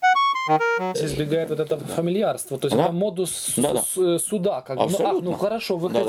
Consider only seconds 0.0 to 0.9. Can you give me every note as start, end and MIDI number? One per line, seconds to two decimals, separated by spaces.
0.03 0.13 78
0.15 0.32 85
0.35 0.47 84
0.48 0.56 51
0.60 0.78 70
0.79 0.91 54